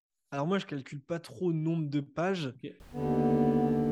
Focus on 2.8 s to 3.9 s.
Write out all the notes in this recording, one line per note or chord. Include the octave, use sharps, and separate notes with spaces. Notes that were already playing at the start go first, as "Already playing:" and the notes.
D#2 D3 B3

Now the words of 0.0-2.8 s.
Alors moi, je calcule pas trop le nombre de pages